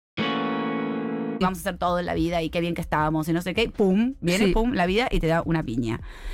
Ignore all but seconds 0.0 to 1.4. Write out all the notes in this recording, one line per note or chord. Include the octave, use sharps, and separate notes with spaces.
E3 A3 A#3 C#4 F#4